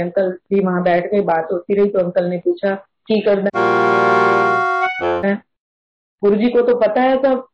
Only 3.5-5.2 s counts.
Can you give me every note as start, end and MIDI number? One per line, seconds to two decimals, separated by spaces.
3.55 4.57 46
3.55 4.57 53
3.55 4.57 55
3.55 4.86 66
3.55 4.86 77
4.81 4.96 78
5.01 5.17 41